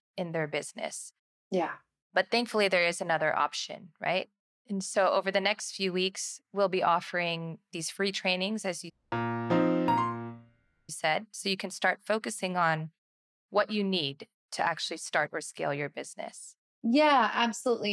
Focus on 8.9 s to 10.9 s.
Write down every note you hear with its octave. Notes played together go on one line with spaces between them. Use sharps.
A#2
F3 C4 D#4
A#2 A#5
C6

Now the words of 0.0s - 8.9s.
in their business. Yeah. But thankfully, there is another option, right? And so, over the next few weeks, we'll be offering these free trainings, as you